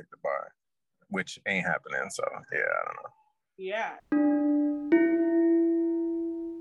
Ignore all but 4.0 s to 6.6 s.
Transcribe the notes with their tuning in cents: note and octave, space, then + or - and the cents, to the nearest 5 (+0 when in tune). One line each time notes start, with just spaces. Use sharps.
D4 +0
E4 +20